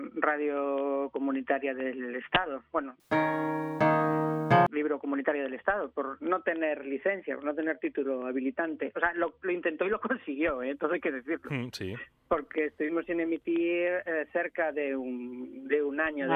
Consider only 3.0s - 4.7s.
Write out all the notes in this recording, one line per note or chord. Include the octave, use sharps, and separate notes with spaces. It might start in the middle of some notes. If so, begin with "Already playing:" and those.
D#3 C#4 A#4
D#3 A#3 D#4
C#3 F3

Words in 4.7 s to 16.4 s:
libro comunitario del Estado, por no tener licencia, por no tener título habilitante. O sea, lo, lo intentó y lo consiguió, ¿eh? entonces hay que decirlo. Mm, Sí. Porque estuvimos sin emitir eh, cerca de un, de un año, ¿Un de